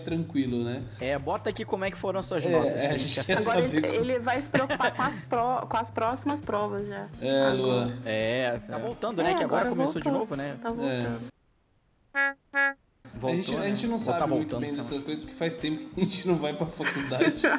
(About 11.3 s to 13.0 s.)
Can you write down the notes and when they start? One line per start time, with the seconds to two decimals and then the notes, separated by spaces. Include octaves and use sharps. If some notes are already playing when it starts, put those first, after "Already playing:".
12.16 C#4
12.55 C#4